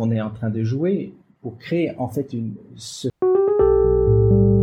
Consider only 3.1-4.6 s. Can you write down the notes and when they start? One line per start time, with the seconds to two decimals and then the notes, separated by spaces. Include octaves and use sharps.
3.22 F#4
3.35 G4
3.48 G#4
3.59 B1 G4 A4
3.83 B1
4.07 A2
4.31 G3